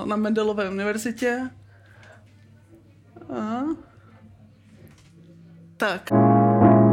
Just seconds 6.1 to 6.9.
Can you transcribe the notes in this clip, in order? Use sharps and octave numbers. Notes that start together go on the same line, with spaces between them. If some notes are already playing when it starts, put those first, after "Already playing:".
Already playing: A#2 G#3 C#4 E4
A#2 G#3 C#4 E4